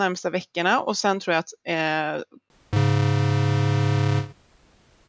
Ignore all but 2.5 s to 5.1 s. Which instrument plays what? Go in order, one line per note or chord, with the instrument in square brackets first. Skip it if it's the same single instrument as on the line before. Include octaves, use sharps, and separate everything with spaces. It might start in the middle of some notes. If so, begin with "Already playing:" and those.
[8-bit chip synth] G#2 C#3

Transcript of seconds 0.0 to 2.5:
närmsta veckorna. Och sen tror jag att eh,